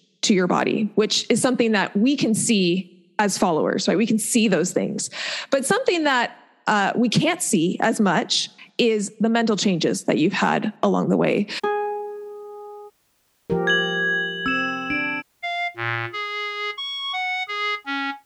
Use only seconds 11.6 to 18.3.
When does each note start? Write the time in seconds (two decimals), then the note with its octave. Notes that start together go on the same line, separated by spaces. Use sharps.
11.63 G#4
13.50 F3 G4 A#4
13.67 G#6 F#7
14.46 C4 E6 E7
14.90 D4 D7
15.43 F5
15.77 A#2
16.13 G#4
16.77 C#6
17.13 F#5
17.48 G#4
17.86 C#4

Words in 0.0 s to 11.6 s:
to your body, which is something that we can see as followers, right? We can see those things. But something that uh, we can't see as much is the mental changes that you've had along the way.